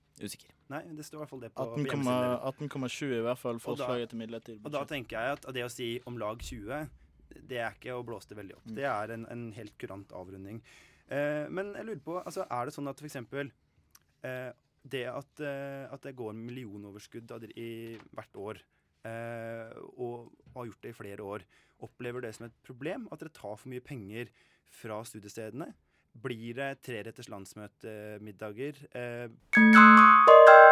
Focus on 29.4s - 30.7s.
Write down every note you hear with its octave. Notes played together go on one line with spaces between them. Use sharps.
A3 G#6 C#7
C6 D#6 E6 F#6 G#6 C#7
C#6 D#6
A#4 D5 D#5 C6
G5 C6 E6 F6 G6 G#6